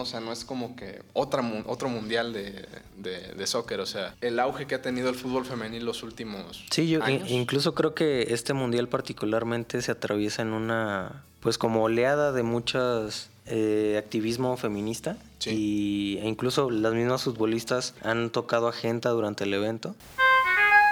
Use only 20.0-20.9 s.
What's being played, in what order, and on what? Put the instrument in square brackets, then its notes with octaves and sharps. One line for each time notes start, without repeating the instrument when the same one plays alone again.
[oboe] C5
F#4
G#4
G#5